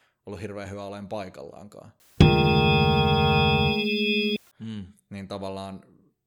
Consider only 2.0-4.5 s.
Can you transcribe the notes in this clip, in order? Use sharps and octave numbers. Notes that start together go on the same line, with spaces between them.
F#1 D#2 D3 D#3 G#3 A3 F4 G#4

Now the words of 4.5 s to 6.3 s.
Mm. Niin tavallaan